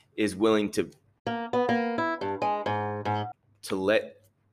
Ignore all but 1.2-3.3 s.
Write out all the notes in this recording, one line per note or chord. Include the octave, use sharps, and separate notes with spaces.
A#3
B3
A#3
E4
G2
G#3
G#2
G#2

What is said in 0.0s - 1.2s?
is willing to